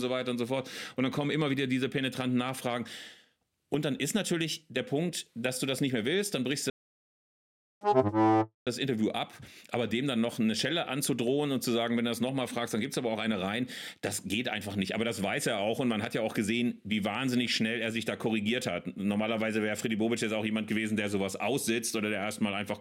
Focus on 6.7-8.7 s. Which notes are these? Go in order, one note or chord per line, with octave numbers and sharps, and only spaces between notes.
G#3
C3
G#2
A2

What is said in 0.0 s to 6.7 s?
so weiter und so fort? Und dann kommen immer wieder diese penetranten Nachfragen. Und dann ist natürlich der Punkt, dass du das nicht mehr willst, dann brichst du